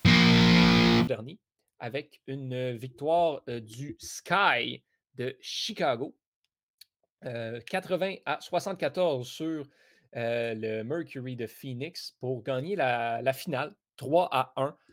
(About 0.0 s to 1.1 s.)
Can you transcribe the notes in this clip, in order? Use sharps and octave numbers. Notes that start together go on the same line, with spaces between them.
F3 A#3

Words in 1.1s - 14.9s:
dernier avec une victoire du Sky de Chicago. 80 à 74 sur euh, le Mercury de Phoenix pour gagner la, finale 3 à 1.